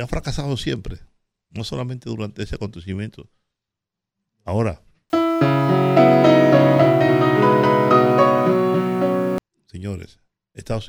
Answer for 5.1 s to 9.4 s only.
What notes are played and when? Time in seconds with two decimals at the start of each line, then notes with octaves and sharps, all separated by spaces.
5.13 E4
5.41 C#3
5.69 F#3
5.96 B3 E4 E5
6.24 D#4 E4 D#5
6.52 C#3 C#4 C#5
6.79 B2 E4 E5
7.00 D#4 D#5
7.08 B2
7.21 D#4 D#5
7.36 G#3
7.42 B4 B5
7.63 D#4 B4 B5
7.90 B2 D#5 D#6
8.18 B2 C#5 C#6
8.46 F#3
8.74 F#3
9.01 C#4